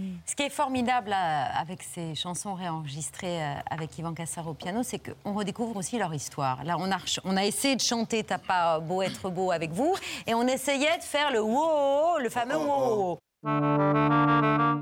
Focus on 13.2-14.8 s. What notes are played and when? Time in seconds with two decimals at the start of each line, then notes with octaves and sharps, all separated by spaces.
13.45 D3 A3
13.61 A3
13.78 G3
13.94 A3
14.10 A#3
14.26 A#3
14.42 A3
14.58 A#3